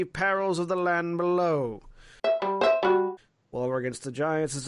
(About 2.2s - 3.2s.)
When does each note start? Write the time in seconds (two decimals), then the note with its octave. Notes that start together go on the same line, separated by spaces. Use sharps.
2.24 E5
2.42 G3
2.61 C5 E5
2.83 G3 F#4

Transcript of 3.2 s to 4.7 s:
War against the giants is